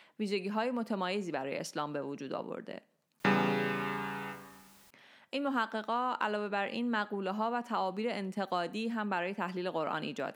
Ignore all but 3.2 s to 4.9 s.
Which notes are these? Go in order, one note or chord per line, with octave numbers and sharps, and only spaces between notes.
E2 C#3 G3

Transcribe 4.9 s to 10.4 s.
این محققا علاوه بر این مقوله ها و تعابیر انتقادی هم برای تحلیل قرآن ایجاد